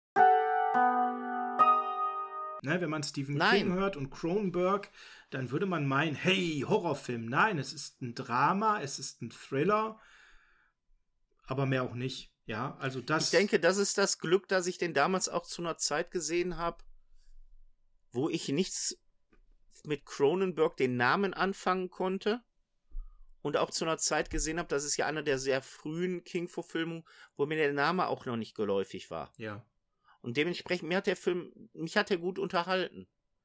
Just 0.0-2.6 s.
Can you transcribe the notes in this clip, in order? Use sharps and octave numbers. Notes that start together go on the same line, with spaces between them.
G4 A4 F#5
B3
D#5 A#5 D#6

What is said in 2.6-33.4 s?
Ne? Wenn man Stephen Nein. King hört und Cronenberg, dann würde man meinen, hey, Horrorfilm. Nein, es ist ein Drama, es ist ein Thriller, aber mehr auch nicht. Ja, also das. Ich denke, das ist das Glück, dass ich den damals auch zu einer Zeit gesehen habe, wo ich nichts mit Cronenberg den Namen anfangen konnte und auch zu einer Zeit gesehen habe, das ist ja einer der sehr frühen King-Verfilmungen, wo mir der Name auch noch nicht geläufig war. Ja. Und dementsprechend, mir hat der Film, mich hat er gut unterhalten.